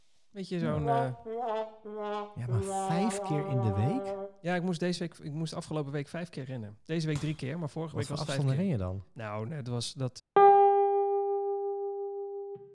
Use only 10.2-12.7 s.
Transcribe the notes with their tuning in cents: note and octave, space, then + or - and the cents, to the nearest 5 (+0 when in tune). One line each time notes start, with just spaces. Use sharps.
G4 +35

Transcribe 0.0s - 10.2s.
Beetje zo'n... Ja, maar vijf keer in de week? Ja, ik moest deze week, ik moest afgelopen week vijf keer rennen. Deze week drie keer, maar vorige Wat week was het vijf keer. ren je dan? Nou, nee, dat was dat.